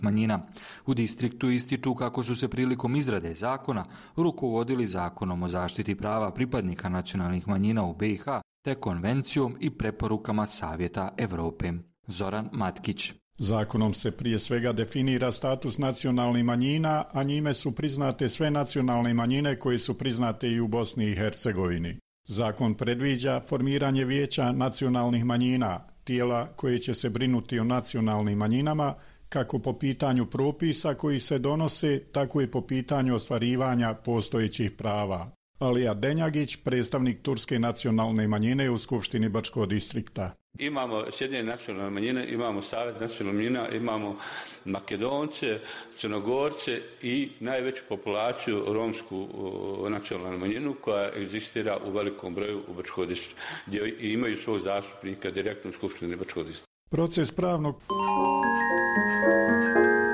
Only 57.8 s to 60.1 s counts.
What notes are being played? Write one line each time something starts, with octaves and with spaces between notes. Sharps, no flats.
G3 C6
A#5
G#5
C#4 G4
A#5
A#3 G#6
A#6
F4 C5
G#6
G#3 A#6
G#6
E4 A#4 C#5
G#6
A#3 G#6
G6
F4 G#4
G6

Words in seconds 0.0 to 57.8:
manjina. U distriktu ističu kako su se prilikom izrade zakona rukovodili zakonom o zaštiti prava pripadnika nacionalnih manjina u BiH te konvencijom i preporukama Savjeta Europe. Zoran Matkić. Zakonom se prije svega definira status nacionalnih manjina, a njime su priznate sve nacionalne manjine koje su priznate i u Bosni i Hercegovini. Zakon predviđa formiranje vijeća nacionalnih manjina, tijela koje će se brinuti o nacionalnim manjinama, kako po pitanju propisa koji se donose, tako i po pitanju ostvarivanja postojećih prava. Alija Denjagić, predstavnik Turske nacionalne manjine u Skupštini Bačkog distrikta. Imamo Sjedinjene nacionalne manjine, imamo Savjet nacionalne manjina, imamo Makedonce, Crnogorce i najveću populaciju romsku nacionalnu manjinu koja egzistira u velikom broju u distrikta, gdje imaju svog zastupnika direktno u Skupštini distrikta. Proces pravnog